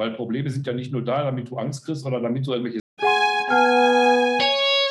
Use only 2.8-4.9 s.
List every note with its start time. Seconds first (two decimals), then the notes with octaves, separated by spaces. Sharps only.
3.02 G#4 F#5 G#5 C6
3.50 B3 F#5 G#5 A5 F6
4.40 C#5 F7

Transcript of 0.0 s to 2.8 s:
Weil Probleme sind ja nicht nur da, damit du Angst kriegst oder damit du irgendwelche